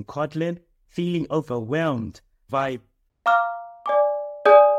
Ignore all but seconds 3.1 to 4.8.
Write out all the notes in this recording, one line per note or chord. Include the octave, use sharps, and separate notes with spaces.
F5 A#5 D6 F6
D5 G#5 D6
G#4 D5 G#5 D#6 G6